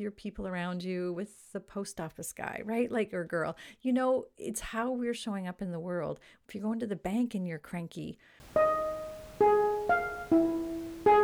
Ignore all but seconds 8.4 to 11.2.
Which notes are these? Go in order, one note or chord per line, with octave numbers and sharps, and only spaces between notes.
D#5
G#4
F5
E4
G#4